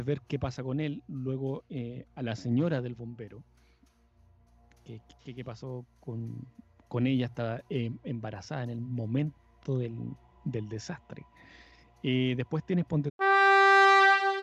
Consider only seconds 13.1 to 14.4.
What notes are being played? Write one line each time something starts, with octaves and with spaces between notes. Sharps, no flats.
G4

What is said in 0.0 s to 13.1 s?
ver qué pasa con él, luego eh, a la señora del bombero, qué, qué- pasó con, con ella, estaba eh, embarazada en el momento del, del desastre. Eh, después tienes, ponte